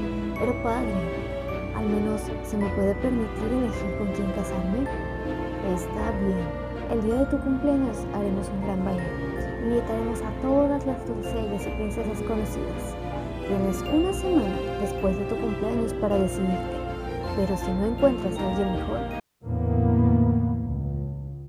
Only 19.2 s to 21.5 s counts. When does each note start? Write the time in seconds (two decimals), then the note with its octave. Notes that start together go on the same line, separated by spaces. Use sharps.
19.43 E2 A2 D3 A#3 B3
20.60 C#2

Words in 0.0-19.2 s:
Pero padre, al menos se me puede permitir elegir con quién casarme. Está bien. El día de tu cumpleaños haremos un gran baile. Invitaremos a todas las doncellas y princesas conocidas. Tienes una semana después de tu cumpleaños para decidirte, pero si no encuentras a alguien mejor,